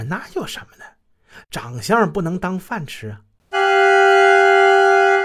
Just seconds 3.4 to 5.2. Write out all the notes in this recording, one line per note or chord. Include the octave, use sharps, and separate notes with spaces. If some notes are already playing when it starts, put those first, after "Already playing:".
G4 F5 G#5 F#6